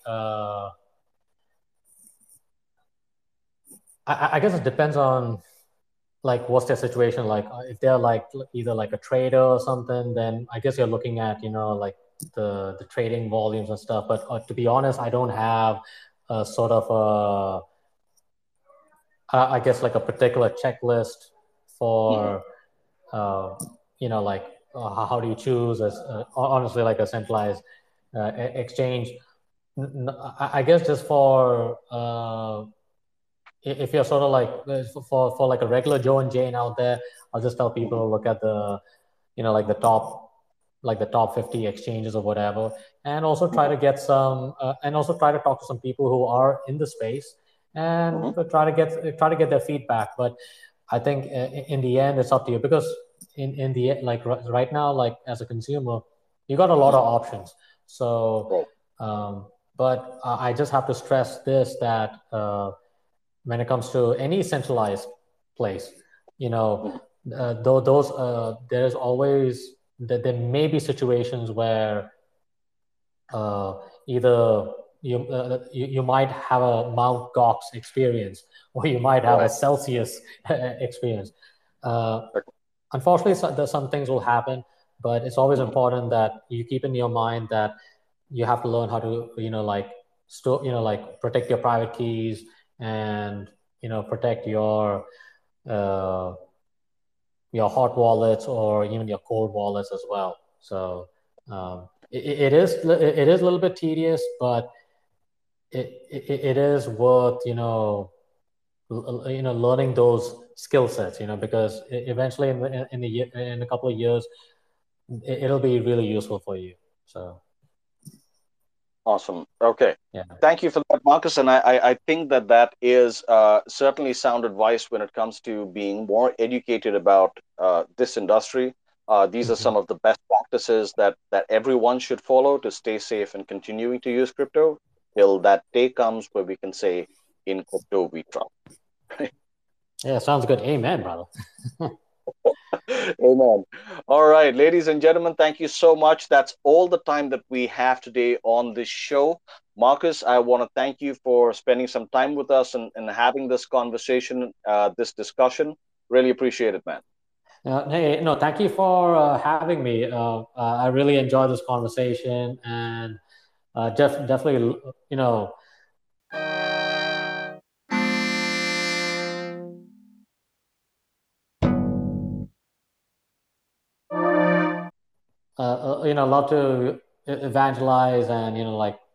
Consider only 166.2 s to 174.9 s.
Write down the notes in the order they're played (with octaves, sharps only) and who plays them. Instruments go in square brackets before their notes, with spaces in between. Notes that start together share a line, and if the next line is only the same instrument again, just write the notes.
[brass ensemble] D#3 F#3 [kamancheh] D#5 [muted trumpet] G5
[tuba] F3 [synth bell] G#3 B3 A5 [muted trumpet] C4 [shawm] D4
[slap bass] G1 A2 F#3 B3
[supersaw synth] F3 D#4 D5